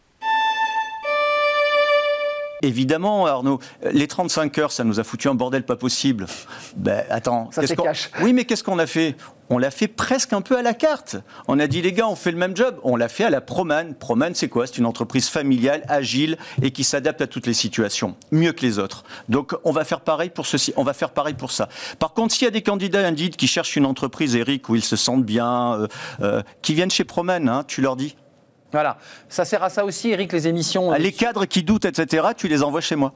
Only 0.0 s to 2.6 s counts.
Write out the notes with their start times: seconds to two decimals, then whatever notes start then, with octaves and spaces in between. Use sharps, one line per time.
0.23 A5
1.05 D5